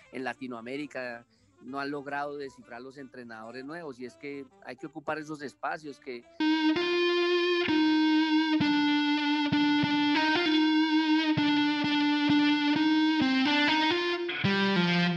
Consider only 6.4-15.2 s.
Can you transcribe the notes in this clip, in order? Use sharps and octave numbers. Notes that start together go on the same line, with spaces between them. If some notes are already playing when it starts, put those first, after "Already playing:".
Already playing: D#4
F4
D#4
D4
D4
D4
D#4
F4
D#4
D4
D4
D4
D#4
C4
D4
D#4
F4
G3
F3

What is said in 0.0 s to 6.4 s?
en Latinoamérica, no han logrado descifrar los entrenadores nuevos y es que hay que ocupar esos espacios que,